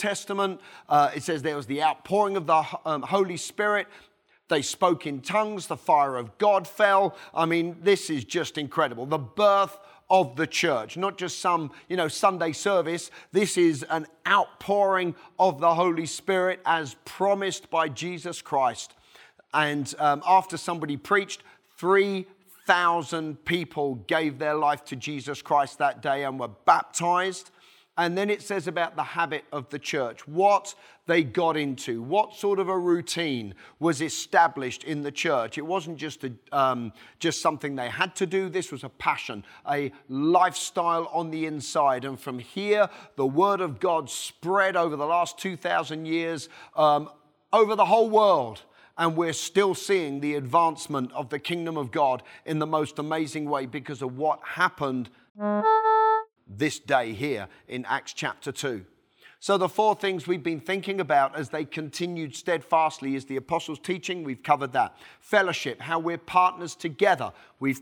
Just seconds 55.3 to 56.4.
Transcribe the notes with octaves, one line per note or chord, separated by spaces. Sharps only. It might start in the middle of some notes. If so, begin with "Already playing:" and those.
G#3
A4
A4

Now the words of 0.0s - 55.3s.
Testament. Uh, it says there was the outpouring of the um, Holy Spirit. They spoke in tongues. The fire of God fell. I mean, this is just incredible. The birth of the church, not just some, you know, Sunday service. This is an outpouring of the Holy Spirit as promised by Jesus Christ. And um, after somebody preached, 3,000 people gave their life to Jesus Christ that day and were baptized. And then it says about the habit of the church, what they got into, what sort of a routine was established in the church. It wasn't just, a, um, just something they had to do, this was a passion, a lifestyle on the inside. And from here, the word of God spread over the last 2,000 years um, over the whole world and we're still seeing the advancement of the kingdom of God in the most amazing way because of what happened